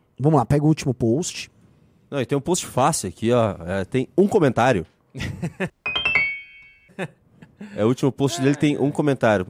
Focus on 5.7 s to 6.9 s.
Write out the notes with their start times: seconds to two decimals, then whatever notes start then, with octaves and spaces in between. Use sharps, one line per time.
5.86 D#7
5.96 G7
6.05 E7
6.15 C#7